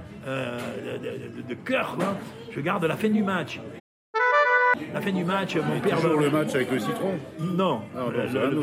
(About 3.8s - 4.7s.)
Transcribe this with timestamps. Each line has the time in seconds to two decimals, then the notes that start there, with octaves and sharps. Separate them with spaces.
4.15 A4
4.19 B4
4.32 D5
4.45 B4
4.58 B4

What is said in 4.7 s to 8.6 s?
La fin du match, mon père. Toujours le match avec le citron Non. Ah,